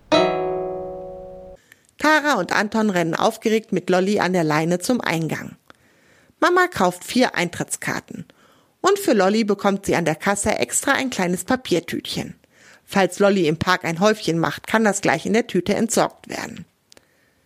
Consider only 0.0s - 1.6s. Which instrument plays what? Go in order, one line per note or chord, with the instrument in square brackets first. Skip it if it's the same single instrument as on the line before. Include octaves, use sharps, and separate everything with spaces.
[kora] E3 F#3 [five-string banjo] D#4 E5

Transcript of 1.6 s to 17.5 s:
Tara und Anton rennen aufgeregt mit Lolli an der Leine zum Eingang. Mama kauft vier Eintrittskarten. Und für Lolli bekommt sie an der Kasse extra ein kleines Papiertütchen. Falls Lolli im Park ein Häufchen macht, kann das gleich in der Tüte entsorgt werden.